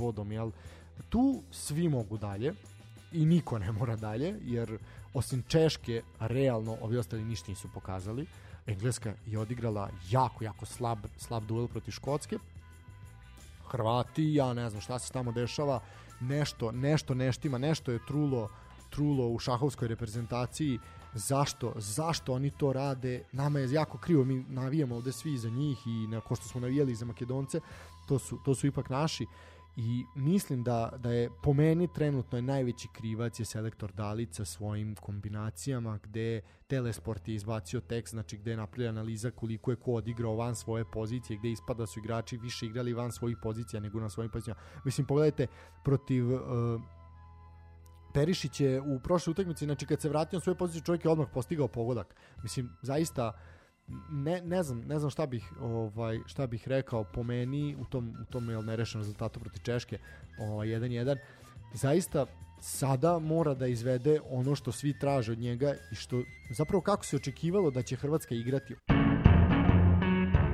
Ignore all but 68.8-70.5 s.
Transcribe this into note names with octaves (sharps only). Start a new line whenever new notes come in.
E1 D3 A3 C#4
D1 E2 F3 A#3
A#2 D#3 C#4
F2 F3
F#3
C#2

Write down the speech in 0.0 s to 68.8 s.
bodom, jel? Tu svi mogu dalje i niko ne mora dalje, jer osim Češke, realno ovi ostali ništa nisu pokazali. Engleska je odigrala jako, jako slab, slab duel protiv Škotske, Hrvati, ja ne znam šta se tamo dešava, nešto, nešto neštima, nešto je trulo, trulo u šahovskoj reprezentaciji, zašto, zašto oni to rade, nama je jako krivo, mi navijamo ovde svi za njih i na ko što smo navijali za Makedonce, to su, to su ipak naši i mislim da, da je po meni trenutno je najveći krivac je selektor Dalica svojim kombinacijama gde Telesport je izbacio tekst, znači gde je napravlja analiza koliko je ko odigrao van svoje pozicije, gde ispada su igrači više igrali van svojih pozicija nego na svojim pozicijama. Mislim, pogledajte, protiv uh, Perišić je u prošloj utakmici, znači kad se vratio na svoje pozicije, čovjek je odmah postigao pogodak. Mislim, zaista uh, ne, ne znam, ne znam šta bih ovaj šta bih rekao po meni u tom u tom jel nerešenom rezultatu protiv Češke, ovaj 1:1. Zaista sada mora da izvede ono što svi traže od njega i što zapravo kako se očekivalo da će Hrvatska igrati.